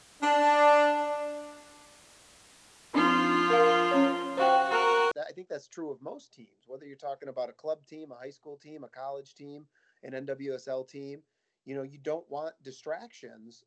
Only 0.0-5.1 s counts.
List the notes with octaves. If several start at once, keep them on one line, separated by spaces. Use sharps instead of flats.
D4
F3 C4 D4 D#4 F4
A#4 F5
C#4 C#5
F#4 C5 F5 G5
F#4 A#4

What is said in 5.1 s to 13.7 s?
That I think that's true of most teams, whether you're talking about a club team, a high school team, a college team an NWSL team. You know, you don't want distractions.